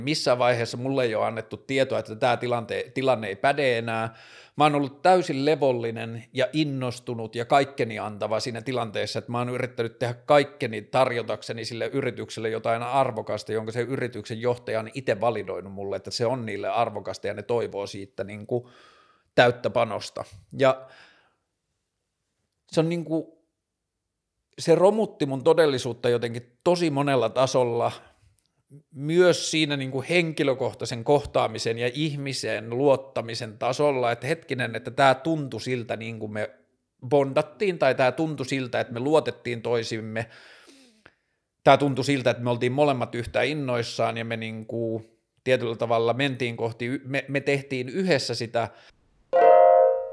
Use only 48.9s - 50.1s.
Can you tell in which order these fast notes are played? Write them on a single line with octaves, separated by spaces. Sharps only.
C5 F5 C#5 A#4 D#5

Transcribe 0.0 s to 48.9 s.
missä vaiheessa mulle ei ole annettu tietoa, että tämä tilante, tilanne ei päde enää. Mä oon ollut täysin levollinen ja innostunut ja kaikkeni antava siinä tilanteessa, että mä oon yrittänyt tehdä kaikkeni tarjotakseni sille yritykselle jotain arvokasta, jonka se yrityksen johtaja on itse validoinut mulle, että se on niille arvokasta ja ne toivoo siitä niin kuin täyttä panosta. Ja se on niin kuin, se romutti mun todellisuutta jotenkin tosi monella tasolla, myös siinä niin kuin henkilökohtaisen kohtaamisen ja ihmiseen luottamisen tasolla, että hetkinen, että tämä tuntui siltä niin kuin me bondattiin, tai tämä tuntui siltä, että me luotettiin toisimme, tämä tuntui siltä, että me oltiin molemmat yhtä innoissaan, ja me niin kuin tietyllä tavalla mentiin kohti, me, me tehtiin yhdessä sitä,